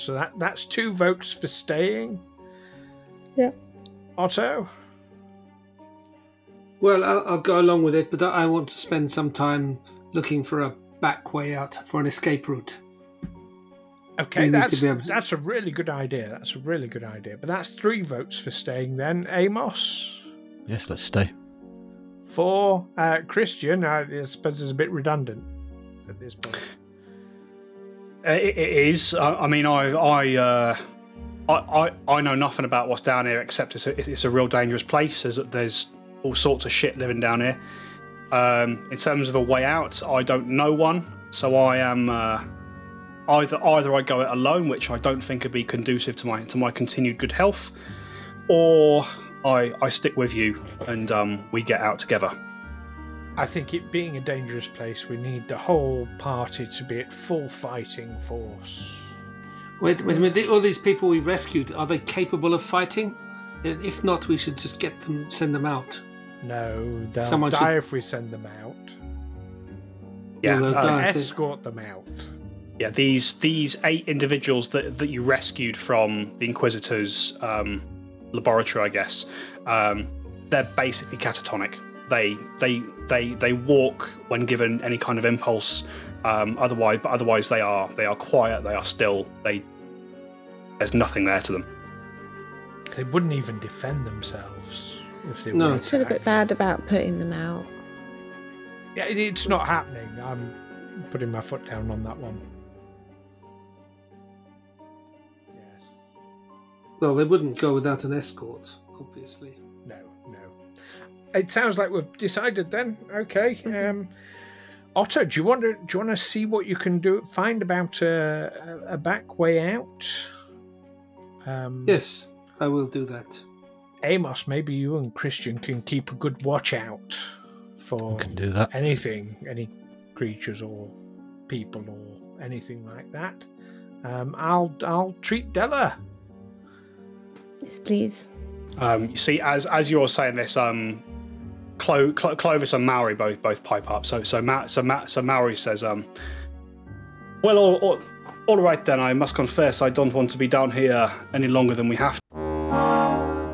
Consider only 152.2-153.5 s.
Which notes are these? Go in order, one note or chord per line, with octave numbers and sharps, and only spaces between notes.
D#2
D#3 A#3 C#4
D#2